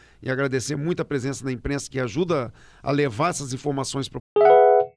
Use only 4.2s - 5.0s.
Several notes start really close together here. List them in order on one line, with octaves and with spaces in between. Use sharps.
G#4 E5 F#5 B4